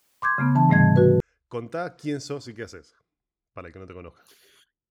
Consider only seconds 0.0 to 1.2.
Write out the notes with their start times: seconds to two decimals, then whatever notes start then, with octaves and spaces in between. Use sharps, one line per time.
0.22 C6 D6 G6 G#6
0.38 C#3 A3 B3
0.55 E3 D4 A5
0.69 G#2 C3 G3 A3 D#5 G#6
0.96 F#4 B4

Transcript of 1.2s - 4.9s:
Contá quién sos y qué haces, para el que no te conozca.